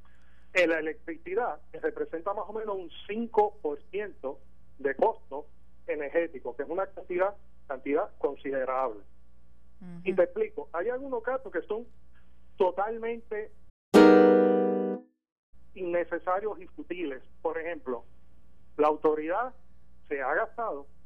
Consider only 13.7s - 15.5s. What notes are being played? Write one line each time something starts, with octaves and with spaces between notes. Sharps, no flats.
G3 B3 D#4 G#4 A#4